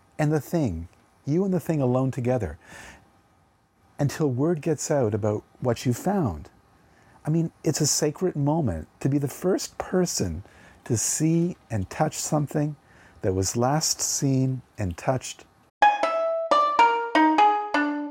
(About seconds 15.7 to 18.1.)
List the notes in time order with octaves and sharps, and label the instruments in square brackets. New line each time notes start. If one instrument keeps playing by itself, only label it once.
[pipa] G#5
E5
D5
A#4
D#4
G#4
D4